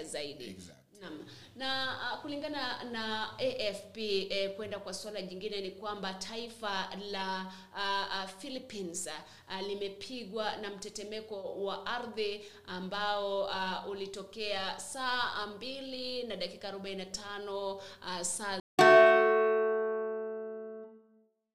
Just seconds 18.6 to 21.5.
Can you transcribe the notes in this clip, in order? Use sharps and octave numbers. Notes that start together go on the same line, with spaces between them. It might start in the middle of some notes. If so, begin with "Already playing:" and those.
A3 F#4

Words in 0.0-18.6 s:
zaidi Naam. na uh, kulingana na afp eh, kwenda kwa suala jingine ni kwamba taifa la uh, uh, philippines uh, limepigwa na mtetemeko wa ardhi ambao uh, ulitokea saa mbili na dakika 45 uh, saa